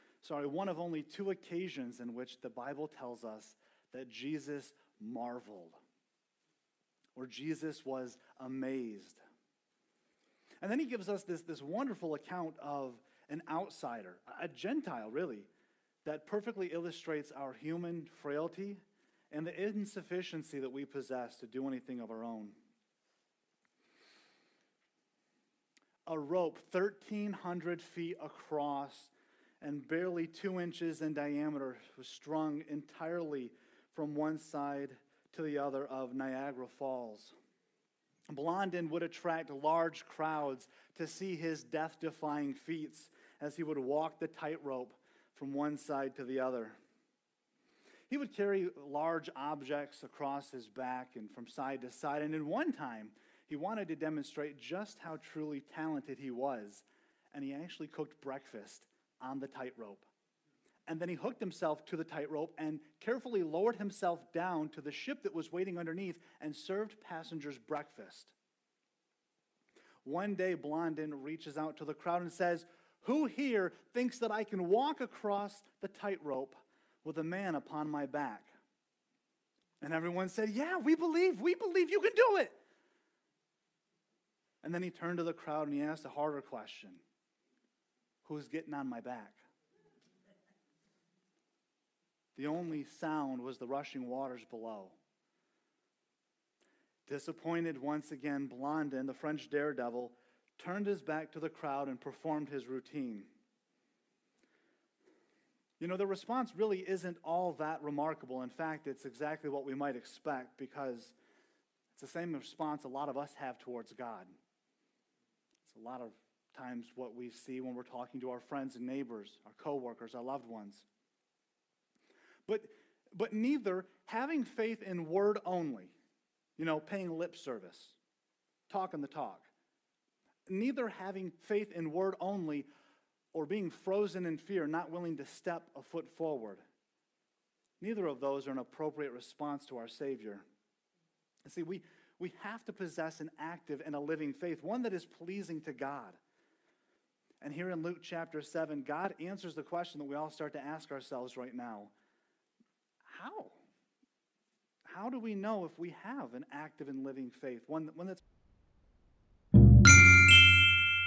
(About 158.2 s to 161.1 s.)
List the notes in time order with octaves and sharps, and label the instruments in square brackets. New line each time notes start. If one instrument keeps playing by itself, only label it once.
[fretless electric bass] C#2 A#2 G3
[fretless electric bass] F#2 [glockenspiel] F6 C7 D7
[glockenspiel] E7 G7